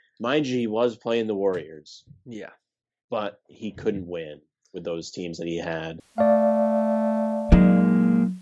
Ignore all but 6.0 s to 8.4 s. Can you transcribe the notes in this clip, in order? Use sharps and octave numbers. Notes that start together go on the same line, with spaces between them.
A3 D5 F5
A#2 F#3 G#3 A#3 D#4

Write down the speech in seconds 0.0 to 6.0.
Mind you, he was playing the Warriors, yeah, but he couldn't win with those teams that he had.